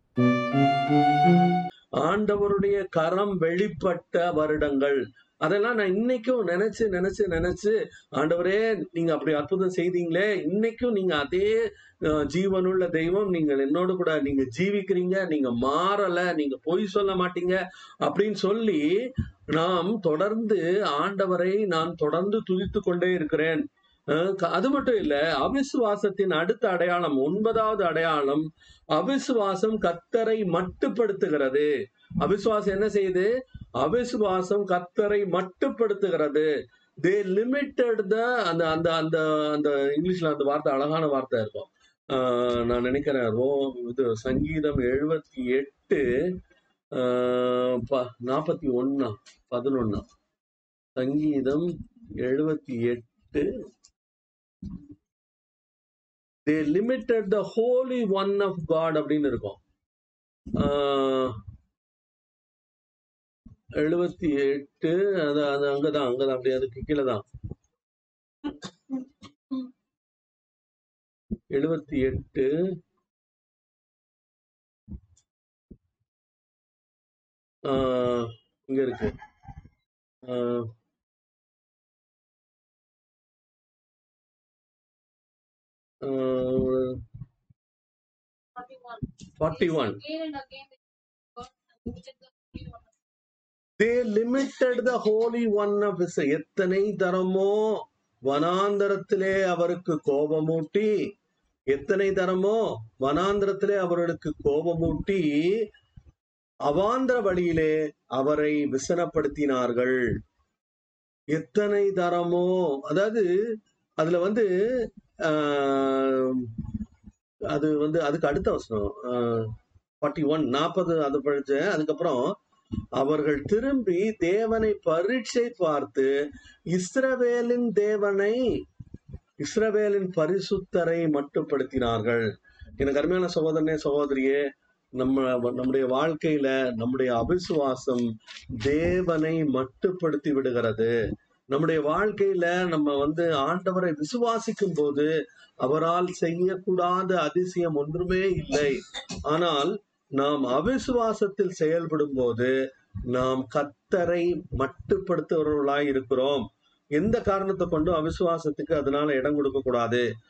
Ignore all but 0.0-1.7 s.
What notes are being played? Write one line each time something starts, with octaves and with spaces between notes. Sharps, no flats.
B2 D5
C#3 F5
D3 F#5
F3